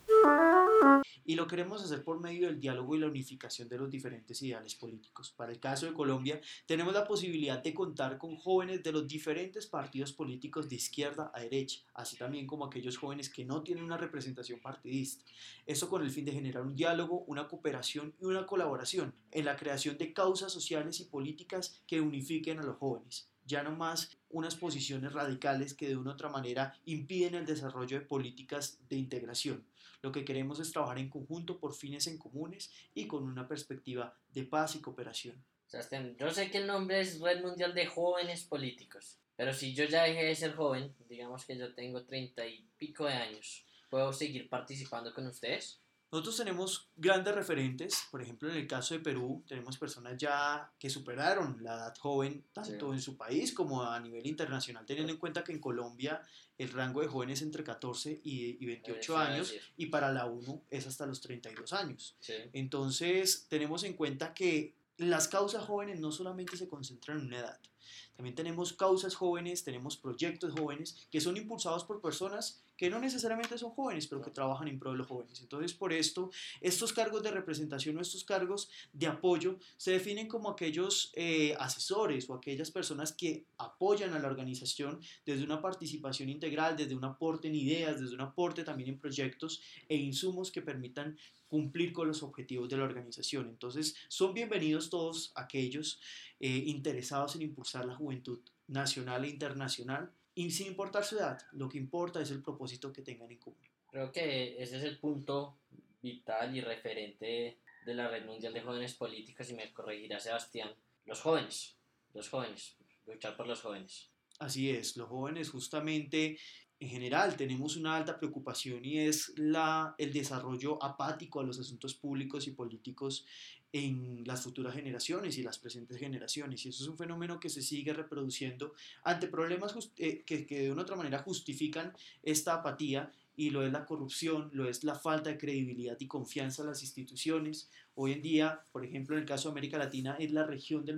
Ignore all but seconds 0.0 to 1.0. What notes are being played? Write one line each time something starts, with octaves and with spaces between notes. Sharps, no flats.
A4
D4
E4
F#4
A4
C#4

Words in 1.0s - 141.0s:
y lo queremos hacer por medio del diálogo y la unificación de los diferentes ideales políticos. Para el caso de Colombia, tenemos la posibilidad de contar con jóvenes de los diferentes partidos políticos de izquierda a derecha, así también como aquellos jóvenes que no tienen una representación partidista. Eso con el fin de generar un diálogo, una cooperación y una colaboración en la creación de causas sociales y políticas que unifiquen a los jóvenes ya no más unas posiciones radicales que de una u otra manera impiden el desarrollo de políticas de integración. Lo que queremos es trabajar en conjunto por fines en comunes y con una perspectiva de paz y cooperación. yo sé que el nombre es Red Mundial de Jóvenes Políticos, pero si yo ya dejé de ser joven, digamos que yo tengo treinta y pico de años, ¿puedo seguir participando con ustedes? Nosotros tenemos grandes referentes, por ejemplo en el caso de Perú tenemos personas ya que superaron la edad joven tanto en su país como a nivel internacional, teniendo en cuenta que en Colombia el rango de jóvenes es entre 14 y, 28 años y para la UNO es hasta los 32 años. Entonces tenemos en cuenta que las causas jóvenes no solamente se concentran en una edad, también tenemos causas jóvenes, tenemos proyectos jóvenes que son impulsados por personas que no necesariamente son jóvenes, pero que trabajan en pro de los jóvenes. Entonces, por esto, estos cargos de representación o estos cargos de apoyo se definen como aquellos eh, asesores o aquellas personas que apoyan a la organización desde una participación integral, desde un aporte en ideas, desde un aporte también en proyectos e insumos que permitan cumplir con los objetivos de la organización. Entonces, son bienvenidos todos aquellos eh, interesados en impulsar la juventud nacional e internacional y sin importar su edad, lo que importa es el propósito que tengan en común. Creo que ese es el punto vital y referente de la Red Mundial de Jóvenes Políticos, y me corregirá Sebastián, los jóvenes, los jóvenes, luchar por los jóvenes. Así es, los jóvenes justamente en general tenemos una alta preocupación y es la, el desarrollo apático a los asuntos públicos y políticos en las futuras generaciones y las presentes generaciones. Y eso es un fenómeno que se sigue reproduciendo ante problemas eh, que, que de una otra manera justifican esta apatía y lo es la corrupción, lo es la falta de credibilidad y confianza en las instituciones. Hoy en día, por ejemplo, en el caso de América Latina, es la región del